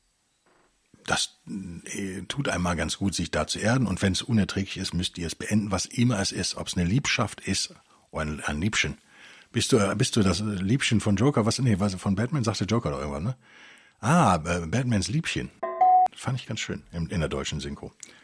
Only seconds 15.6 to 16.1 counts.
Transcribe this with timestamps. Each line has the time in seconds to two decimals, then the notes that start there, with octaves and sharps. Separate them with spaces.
15.63 F#4 E5
15.81 F#5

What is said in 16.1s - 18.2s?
Fand ich ganz schön in, in der deutschen Synchro.